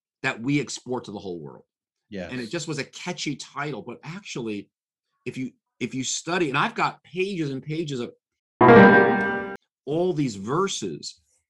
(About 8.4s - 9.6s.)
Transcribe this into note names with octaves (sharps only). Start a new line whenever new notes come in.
B2
A#3
G3